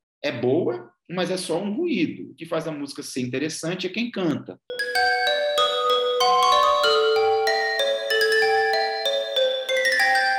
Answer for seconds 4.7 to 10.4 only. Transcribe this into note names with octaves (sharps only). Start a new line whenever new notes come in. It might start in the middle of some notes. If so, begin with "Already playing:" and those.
Already playing: B4
G#6
F#5 G6
D5
B4 D#6
B4
F#5 C6
C#6
D5
D#6
A4 F6
G5
E5 A#6
C#5
A4 A6
G#6
A6
G5
E5
C#5
C5
C5 C7
B6
A#6
A6
G5 G#6
G6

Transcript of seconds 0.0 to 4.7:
é boa, mas é só um ruído. O que faz a música ser interessante é quem canta.